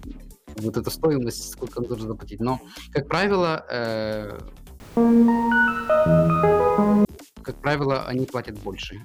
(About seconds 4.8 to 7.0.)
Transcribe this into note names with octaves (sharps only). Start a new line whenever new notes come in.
A#3
A#5
F#6
E6
D#5
E2
D#6
G#4
B4
G#3